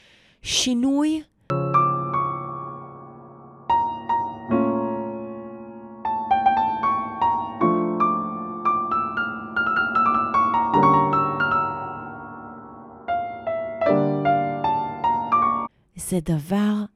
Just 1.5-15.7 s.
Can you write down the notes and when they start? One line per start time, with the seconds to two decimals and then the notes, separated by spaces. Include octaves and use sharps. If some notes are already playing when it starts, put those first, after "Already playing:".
Already playing: C#3 F3 C#4 E6
1.74 D6
2.14 C#6
3.70 A#5
4.09 A#5
4.48 A#2 A3 C#4 F4
6.05 A5
6.31 G5
6.46 G5
6.57 A5
6.83 C#6
7.22 A#5
7.60 F3 A3 D4 F4 C#6
8.00 D6
8.65 D6
8.91 E6
9.17 F6
9.56 F6
9.67 E6
9.76 F6
9.95 E6
10.06 D6
10.14 E6
10.34 C#6
10.54 A#5
10.73 D3 G3 A#3 C#4 A#5
10.83 C#6
10.94 A#5
11.13 E6
11.40 F6
11.51 E6
13.08 F5
13.47 E5
13.81 E5
13.86 D3 G3 A#3 D4 D5
14.25 F5
14.64 A5
15.04 A#5
15.32 D6
15.42 C#6